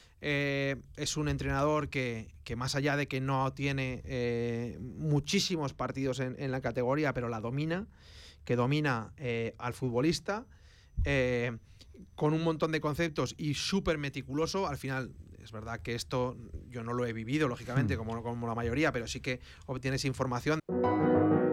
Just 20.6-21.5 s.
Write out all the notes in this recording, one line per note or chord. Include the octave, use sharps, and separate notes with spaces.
F#3 B3
G#2 F#5 B5
D#3 F#3 B3
G#2
D#3 F#3 B3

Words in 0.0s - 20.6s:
eh, es un entrenador que, que más allá de que no tiene muchísimos partidos en, en la categoría, pero la domina, que domina al futbolista, eh, con un montón de conceptos y súper meticuloso. Al final, es verdad que esto yo no lo he vivido, lógicamente, como, como la mayoría, pero sí que obtienes información